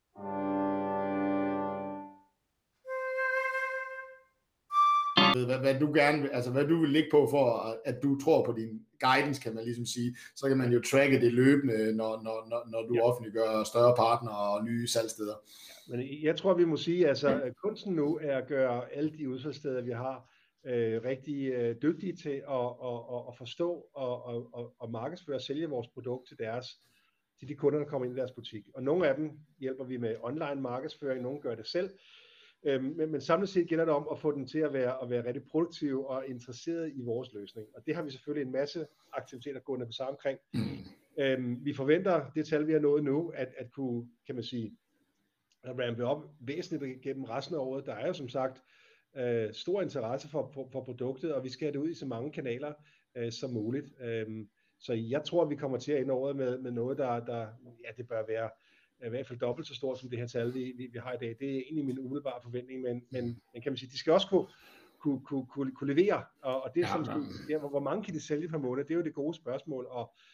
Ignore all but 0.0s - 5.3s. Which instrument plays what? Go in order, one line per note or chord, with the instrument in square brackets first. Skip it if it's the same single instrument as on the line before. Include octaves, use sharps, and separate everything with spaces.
[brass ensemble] G2 C#3 D4 F4 G4
[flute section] C5
D6
[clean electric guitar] G3 C#4 F4 [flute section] A5 D6 D#6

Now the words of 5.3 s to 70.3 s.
ved, hvad, hvad, du gerne, altså hvad du vil ligge på for, at du tror på din guidance, kan man ligesom sige, så kan man jo tracke det løbende, når, når, når, når du ja. offentliggør større partnere og nye salgsteder. Ja, men jeg tror, vi må sige, altså at kunsten nu er at gøre alle de udsalgssteder, vi har, øh, rigtig øh, dygtige til at, at, at, at forstå og, og, og, og markedsføre og sælge vores produkt til deres til de kunder, der kommer ind i deres butik. Og nogle af dem hjælper vi med online markedsføring, nogle gør det selv. Øhm, men, men samlet set gælder det om at få dem til at være, at være rigtig produktive og interesseret i vores løsning. Og det har vi selvfølgelig en masse aktiviteter gående på sammen omkring. Øhm, vi forventer det tal, vi har nået nu, at, at kunne, kan man sige, at rampe op væsentligt gennem resten af året. Der er jo som sagt øh, stor interesse for, for, for produktet, og vi skal have det ud i så mange kanaler øh, som muligt. Øhm, så jeg tror, vi kommer til at ende året med, med noget, der, der ja, det bør være i hvert fald dobbelt så stort som det her tal, vi, vi, vi har i dag. Det er egentlig min umiddelbare forventning, men, men, men kan man sige, de skal også kunne, kunne, kunne, kunne, kunne levere, og, og det er ja, som, ja, hvor mange kan de sælge per måned, det er jo det gode spørgsmål, og